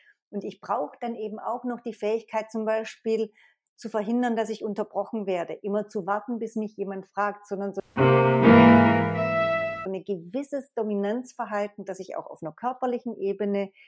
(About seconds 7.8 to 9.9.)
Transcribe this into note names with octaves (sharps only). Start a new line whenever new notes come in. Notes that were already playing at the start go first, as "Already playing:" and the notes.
C3 A#3
G#2 E3 A#3 A#4
E5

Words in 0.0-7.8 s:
Und ich brauche dann eben auch noch die Fähigkeit, zum Beispiel zu verhindern, dass ich unterbrochen werde, immer zu warten, bis mich jemand fragt, sondern so